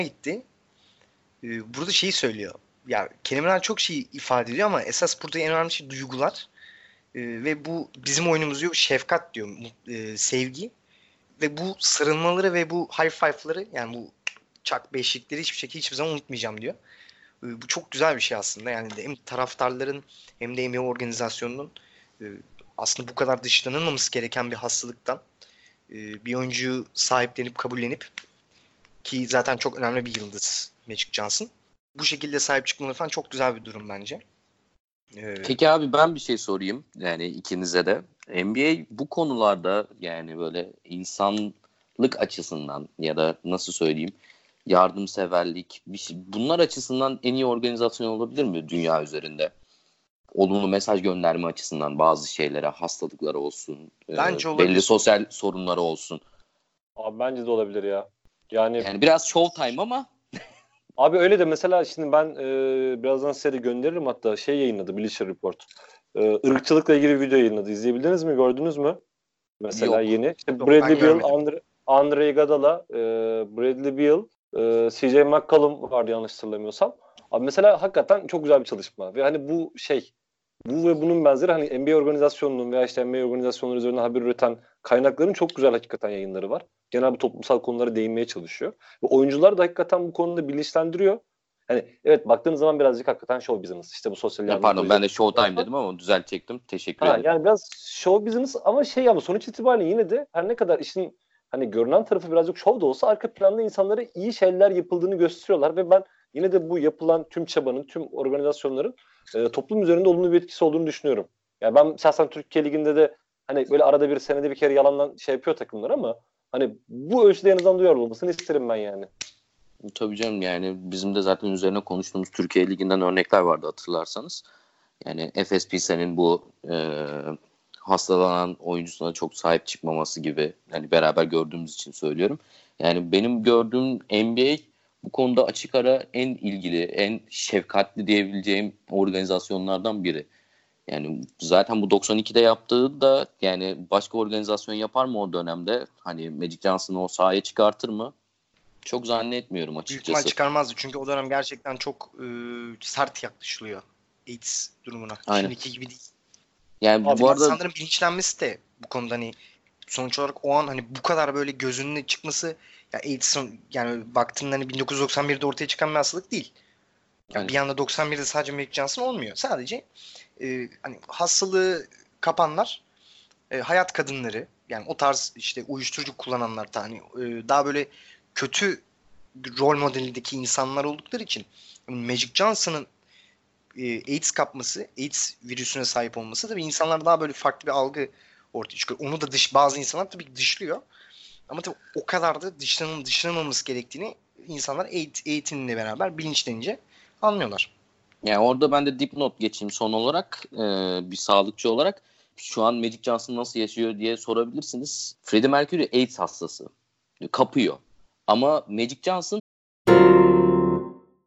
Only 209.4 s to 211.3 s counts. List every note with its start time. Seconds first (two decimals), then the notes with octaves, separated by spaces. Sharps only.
209.87 D2 F#3 G3 C4 F4 A#4